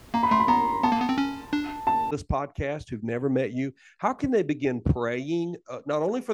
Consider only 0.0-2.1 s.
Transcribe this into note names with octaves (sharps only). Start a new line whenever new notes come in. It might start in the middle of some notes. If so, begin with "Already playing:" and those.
A#3 A#5
B5
A3 C6
B5
B3 A#5
B3 A5
A#3
B3
C4
C#4
D4
A5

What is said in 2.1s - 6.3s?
this podcast who've never met you, how can they begin praying uh, not only for